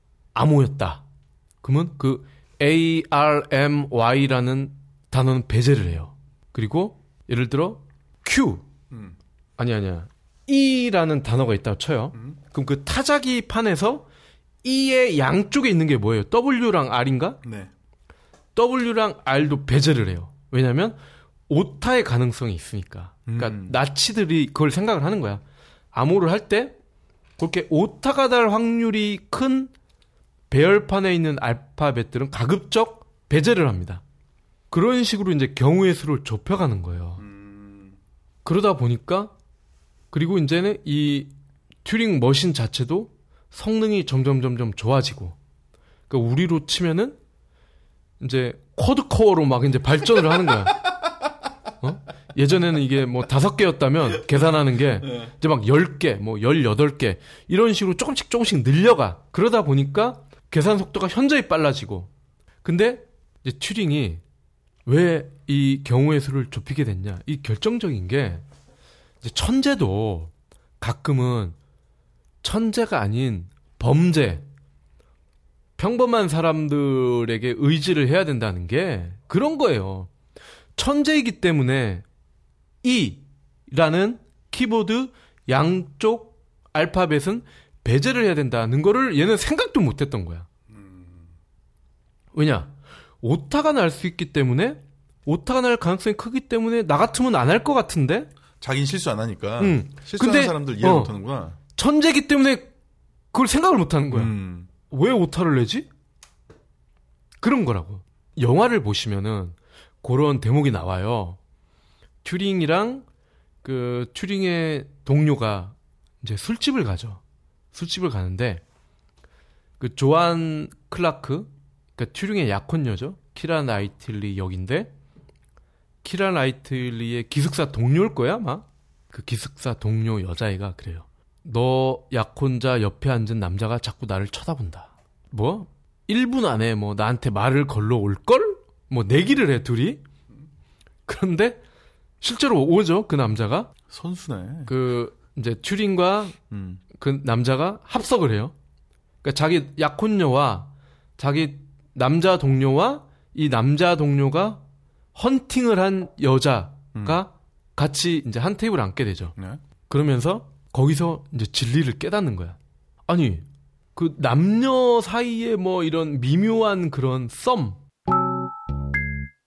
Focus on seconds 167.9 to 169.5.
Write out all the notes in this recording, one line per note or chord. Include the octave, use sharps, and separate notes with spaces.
C3 F#3 G#5 A5 E6
C#2
G#6 C7